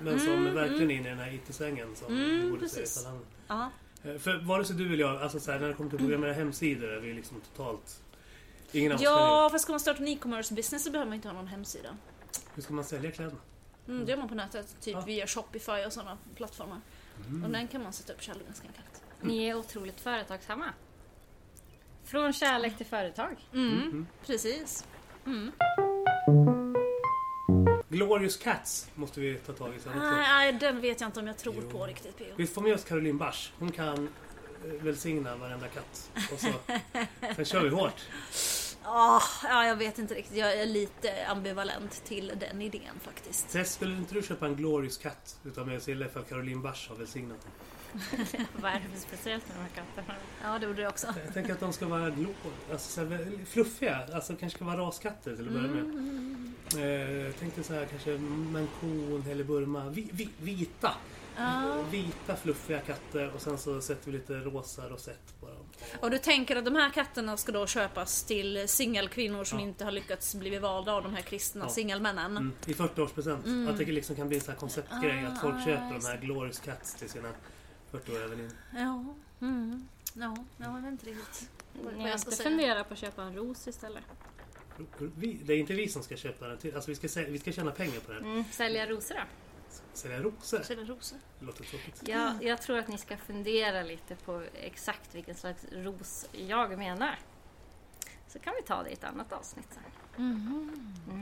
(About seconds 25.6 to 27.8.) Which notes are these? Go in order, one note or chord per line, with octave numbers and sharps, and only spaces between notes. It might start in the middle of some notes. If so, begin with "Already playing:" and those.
F5
G4
F#5
D3
B3
B4
C6
F#2
A#4